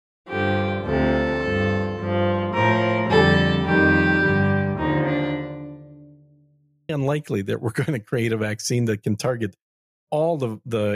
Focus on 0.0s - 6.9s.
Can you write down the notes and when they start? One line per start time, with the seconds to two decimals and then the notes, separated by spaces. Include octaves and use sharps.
0.29 G2 D3 F3 G4
0.85 D2 C3 F3 A4
1.41 G2 F3
1.97 G2 F3
2.53 A2 F3 A#4
3.09 F2 D3 G3 A4
3.66 F2 D#3 G3 G4
4.22 G2 D3 G3
4.78 D#2 D3 F3 D#4
5.06 D4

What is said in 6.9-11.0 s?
unlikely that we're going to create a vaccine that can target all the the